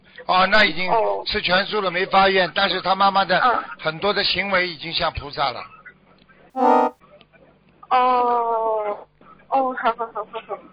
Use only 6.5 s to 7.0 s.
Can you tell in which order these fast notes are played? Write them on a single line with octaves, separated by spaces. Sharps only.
C4 B3 D4 A#4 D#5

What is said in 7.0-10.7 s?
哦，哦，好好好好好，